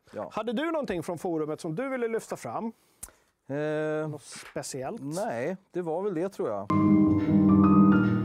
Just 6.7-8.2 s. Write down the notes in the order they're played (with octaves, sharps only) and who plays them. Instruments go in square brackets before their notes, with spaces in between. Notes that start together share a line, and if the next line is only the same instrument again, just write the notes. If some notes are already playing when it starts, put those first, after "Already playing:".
Already playing: [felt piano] G#2 D#3 G3 C6 D6
D#3 G3
G2
D#3 G3
G2 D6
D#6
D#3 G3
A#2 F6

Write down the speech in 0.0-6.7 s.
Ja. Hade du någonting från forumet som du ville lyfta fram? Eh, Något speciellt? nej, det var väl det tror jag.